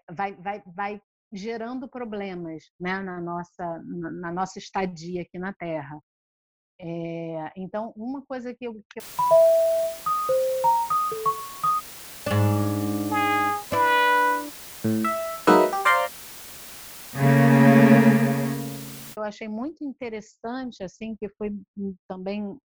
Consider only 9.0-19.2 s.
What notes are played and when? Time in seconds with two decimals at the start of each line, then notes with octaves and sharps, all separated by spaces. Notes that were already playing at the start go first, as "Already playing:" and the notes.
9.19 B5
9.31 E5
10.06 D#6
10.29 C5
10.64 A#5
10.90 D#6
11.12 A4
11.26 C#6
11.64 D#6
12.26 G#2 D4
13.11 G#4
13.72 D4 E4 B4
14.84 A2
15.04 E5
15.47 F#3 G#3 A#3 D#4 B4 E5
15.73 G4
15.85 C5 D5 F5 A#5 C6
17.17 C#3 A3 A#3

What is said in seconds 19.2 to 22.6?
eu achei muito interessante, assim, que foi também